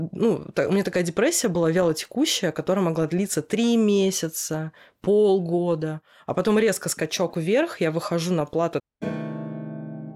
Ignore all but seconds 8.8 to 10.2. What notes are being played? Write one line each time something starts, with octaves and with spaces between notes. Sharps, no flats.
C3 D#3 A3 D4 E4 B4